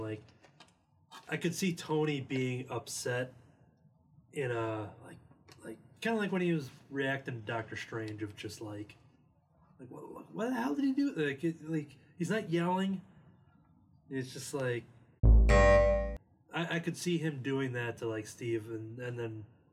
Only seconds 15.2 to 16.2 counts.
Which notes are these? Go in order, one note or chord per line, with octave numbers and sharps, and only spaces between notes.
A1
G2